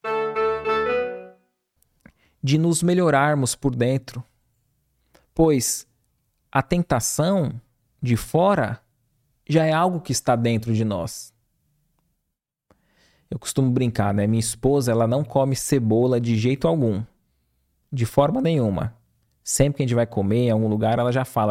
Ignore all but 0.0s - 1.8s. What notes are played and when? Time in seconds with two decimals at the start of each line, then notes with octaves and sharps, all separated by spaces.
0.03 D3 A3 A4
0.34 D2 A3 A4
0.65 D2 A3 A4
0.86 B3 B4
0.96 F#3